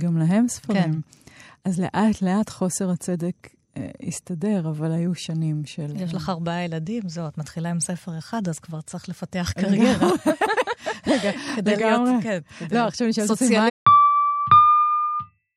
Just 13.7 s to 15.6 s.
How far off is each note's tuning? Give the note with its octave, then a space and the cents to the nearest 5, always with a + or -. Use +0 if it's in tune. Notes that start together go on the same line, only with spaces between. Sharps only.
D6 -20
D6 +45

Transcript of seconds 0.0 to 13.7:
גם להם ספרים, כן. אז לאט לאט חוסר הצדק אה, הסתדר, אבל היו שנים של... יש לך ארבעה ילדים, זהו, את מתחילה עם ספר אחד, אז כבר צריך לפתח קריירה. רגע, כדי. להיות, כן. לא, עכשיו נשאלת אותי, סוציאלי- מה